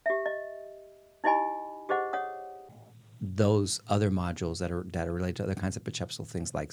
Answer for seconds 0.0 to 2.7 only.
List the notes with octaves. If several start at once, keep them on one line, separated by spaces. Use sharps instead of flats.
G4 E5
D#5
D#4 E4 G4 D#5 G#5 B5
G4 G#4 C5 D#5 F#5
C#5 F#5 D#6